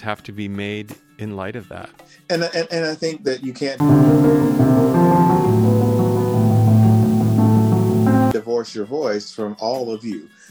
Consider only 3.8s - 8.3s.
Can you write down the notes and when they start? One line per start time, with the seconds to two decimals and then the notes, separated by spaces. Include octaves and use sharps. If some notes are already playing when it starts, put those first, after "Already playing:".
Already playing: D3
3.89 C3
4.07 A#3
4.24 A#3
4.41 A#3
4.59 C3
4.77 A#3
4.94 F3
5.11 F3
5.29 F#3
5.45 A2
5.64 B3
5.81 B3
5.99 F#3
6.16 B3
6.34 A2
6.50 A2
6.68 A2
6.85 F#3
7.03 A2
7.21 A2
7.38 A3
7.55 F#3
7.72 F#3
7.89 A2
8.06 C4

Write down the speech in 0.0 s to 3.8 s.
have to be made in light of that? And, and, and I think that you can't